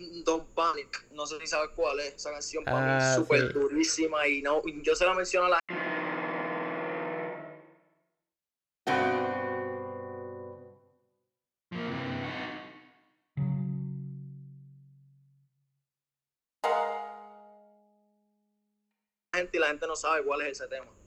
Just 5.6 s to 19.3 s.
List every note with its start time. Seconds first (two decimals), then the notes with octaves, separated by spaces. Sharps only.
5.70 D#3 F3
8.87 G2 B2 C4 F#4
11.72 F3 A#3
11.87 C3 E3
12.24 D#4 F#4
13.37 C#3 F#3
16.64 G#3 A#4 F5 F#5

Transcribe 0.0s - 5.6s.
Don't Panic. No sé si sabes cuál es. Esa canción para mí ah, súper durísima y no, yo se la menciono a la